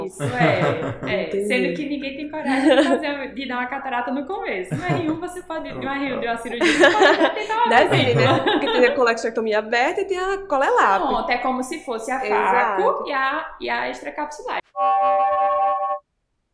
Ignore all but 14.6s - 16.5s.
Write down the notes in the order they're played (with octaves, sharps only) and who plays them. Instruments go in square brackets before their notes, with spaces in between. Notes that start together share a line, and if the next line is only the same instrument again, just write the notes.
[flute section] D5 G5 C#6